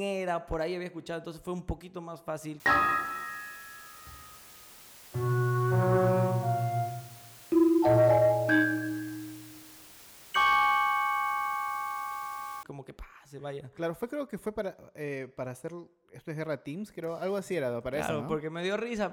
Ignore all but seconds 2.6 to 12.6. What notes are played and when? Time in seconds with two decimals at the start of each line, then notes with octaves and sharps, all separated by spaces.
2.66 D#6 E6 G#6 A#6
5.14 B2 F#4
5.72 A#2 F#3
6.42 F5
7.52 E4 F4
7.82 A#2 D#5 F#5 A5
8.07 D5 D#5 G#5
8.49 D#4 G6 G#6
10.34 G#5 C#6 D6 G6 C#7 F#7